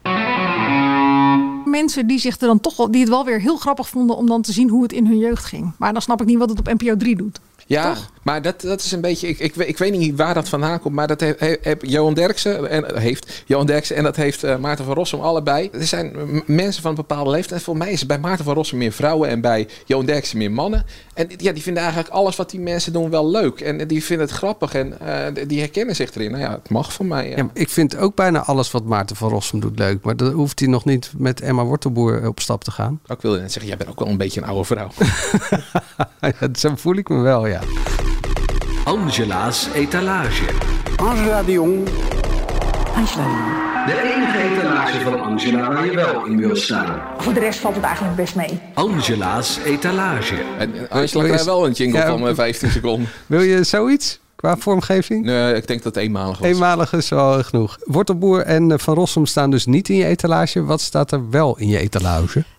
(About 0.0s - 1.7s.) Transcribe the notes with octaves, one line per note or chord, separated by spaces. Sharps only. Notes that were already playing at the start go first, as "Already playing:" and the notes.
F#3
A3
B3
F#3
F3
A2
C#3